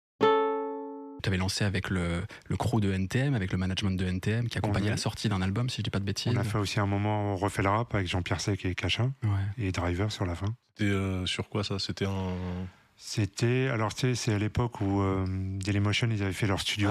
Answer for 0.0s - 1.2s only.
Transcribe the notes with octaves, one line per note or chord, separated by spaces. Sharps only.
C#4 A4